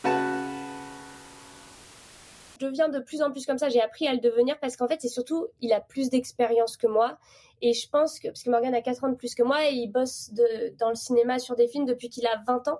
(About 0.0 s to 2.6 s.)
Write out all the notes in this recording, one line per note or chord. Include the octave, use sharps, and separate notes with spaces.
C#3 F#4 B4 F#5 A5 B5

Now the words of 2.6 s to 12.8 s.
deviens de plus en plus comme ça. J'ai appris à le devenir parce qu'en fait, c'est surtout, il a plus d'expérience que moi. Et je pense que, parce que Morgan a 4 ans de plus que moi et il bosse de, dans le cinéma sur des films depuis qu'il a 20 ans.